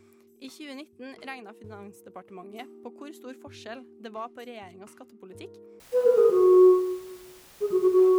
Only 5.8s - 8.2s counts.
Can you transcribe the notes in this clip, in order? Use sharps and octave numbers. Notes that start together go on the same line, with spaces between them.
B4
A#4
G#4
F#4
G#4
F#4
F#4
F#4